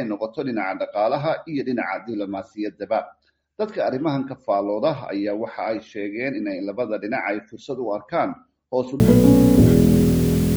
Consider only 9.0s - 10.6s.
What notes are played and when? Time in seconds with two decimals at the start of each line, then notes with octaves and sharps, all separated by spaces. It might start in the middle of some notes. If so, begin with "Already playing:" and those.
Already playing: B1 A#2 F#3 A3
9.08 B3
9.24 C#4
9.55 E1 E2 B2 G#3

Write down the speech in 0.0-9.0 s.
noqoto dhinaca dhaqaalaha iyo dhinaca diblomaasiyaddaba dadka arrimahan ka faallooda ayaa waxa ay sheegeen inay labada dhinac ay fursad u arkaan hoosu